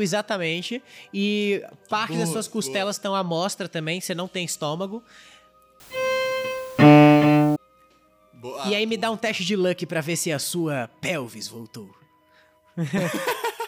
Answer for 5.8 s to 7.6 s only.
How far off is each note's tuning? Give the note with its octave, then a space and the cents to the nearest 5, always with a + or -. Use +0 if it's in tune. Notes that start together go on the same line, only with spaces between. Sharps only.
C5 -5
D3 +20